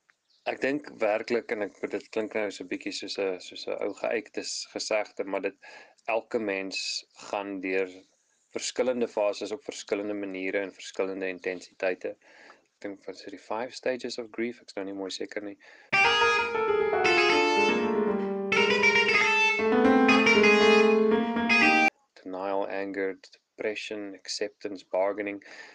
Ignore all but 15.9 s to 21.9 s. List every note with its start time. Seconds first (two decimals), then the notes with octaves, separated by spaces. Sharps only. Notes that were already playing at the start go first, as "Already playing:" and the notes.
15.94 G4
16.05 G#4 A#4
16.21 A#4
16.39 A#4
16.55 A4
16.68 G#4
16.80 G#4
16.93 F#4
17.05 F4 A4
17.18 G#4
17.30 D4 A4
17.56 G#3
17.69 A#3
17.81 A3
17.94 G#3
18.07 G3
18.52 A4
18.57 G#3 A#4
18.71 B4
18.83 A#4
18.96 A#4
19.09 A4
19.15 G#4
19.22 A4
19.59 A3
19.72 B3
19.85 C4
20.09 A3 G#4
20.27 A#4
20.35 G#3
20.44 G#4
20.61 A3
21.11 A#3
21.36 A#3
21.50 G#4
21.62 D#4 G4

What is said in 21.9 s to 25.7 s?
denial, anger, depression, acceptance, bargaining.